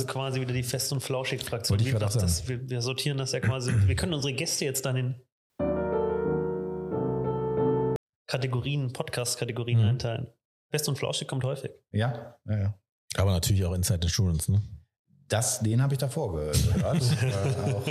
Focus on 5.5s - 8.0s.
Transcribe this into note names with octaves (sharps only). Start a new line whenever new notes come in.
D#2 D#3 F#3 D5
A#4
A4
A#4
D#2 D#3 F#3
C2 C3 D#3 F#3 A4
A4
C2 C3 D#3 F#3 A4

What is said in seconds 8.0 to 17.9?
Kategorien, Podcast-Kategorien Mhm. einteilen. Fest und Flauschig kommt häufig. Ja, ja, ja. aber natürlich auch Inside Insurance, ne? Das, den habe ich davor gehört. auch